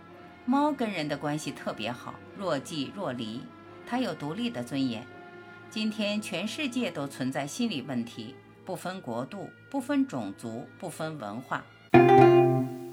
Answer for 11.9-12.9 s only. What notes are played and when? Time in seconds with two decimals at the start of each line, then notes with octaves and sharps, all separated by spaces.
11.94 C3 F4
12.09 G4
12.18 C3 F4